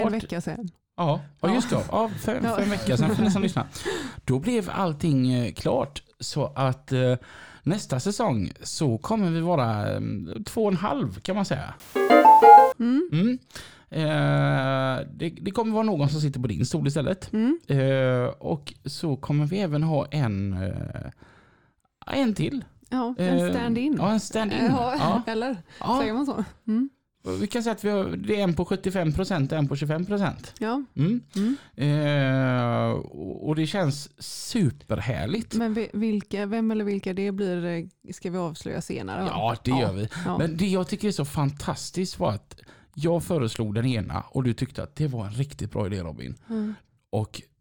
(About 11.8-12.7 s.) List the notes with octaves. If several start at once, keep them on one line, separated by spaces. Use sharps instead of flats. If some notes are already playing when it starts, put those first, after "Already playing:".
G4 C#5
D#4 C5 D5 F5
A5
A#4 F5 G#5
C5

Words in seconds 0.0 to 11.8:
En vecka sedan. Ja, ja just det. Ja, för, för en vecka sedan för ni som lyssnar. Då blev allting eh, klart så att nästa säsong så kommer vi vara eh, två och en halv kan man säga.